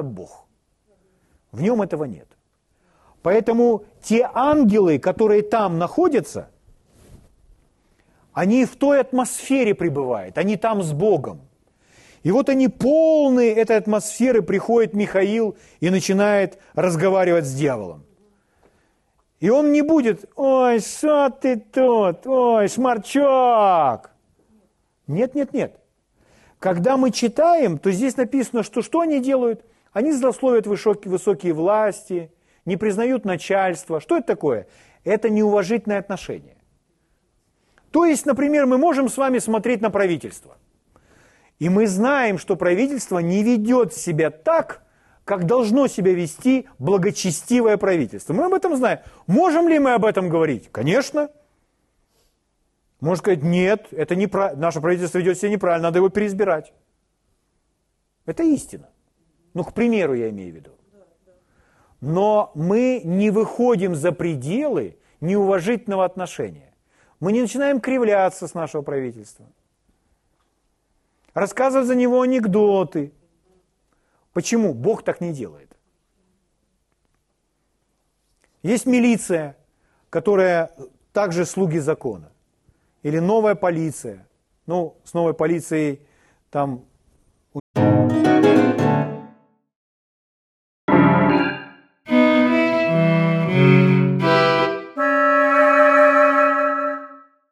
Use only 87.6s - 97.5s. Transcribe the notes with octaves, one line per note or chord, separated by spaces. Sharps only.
G#2 B2 D3
D#4 E4
D#3 A#3 C#4 F#4
D#3 A#3 C#4 E4 G#4
B3 C4 D4 D#4 F4
D3 F#3 G3 A3 B3 C#4
G2 C#3 F3 G3 E5
G5 G#5 F6
B3 D#4
E4
E3 G3
C#3 F#3
E4 G4 B4
C#4 D5 E6 G6